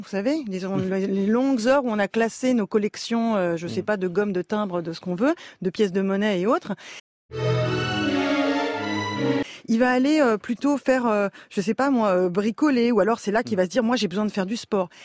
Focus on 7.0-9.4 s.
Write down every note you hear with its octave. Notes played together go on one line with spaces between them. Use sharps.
E2 B2 A4 D#5 D#6
G#2 F#4 E6 F#6
C#4 D4 C#5 D#5 F5
A4 A#4 F5 A5
G#2 B5 B6
C3 C#4 D4 A#4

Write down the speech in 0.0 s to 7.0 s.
Vous savez, les, les longues heures où on a classé nos collections euh, je sais mm. pas, de gomme, de timbre, de ce qu'on veut, de pièces de monnaie et autres.